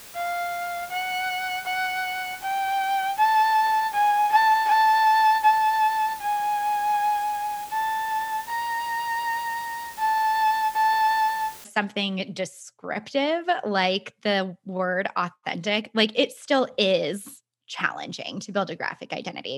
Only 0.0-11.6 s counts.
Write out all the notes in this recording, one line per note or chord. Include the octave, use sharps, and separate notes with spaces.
F5
F#5
F#5
G5
A5
G#5
A5
A5
A5
G#5
A5
A#5
A5
A5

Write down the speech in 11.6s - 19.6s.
something descriptive, like the word authentic, like it still is challenging to build a graphic identity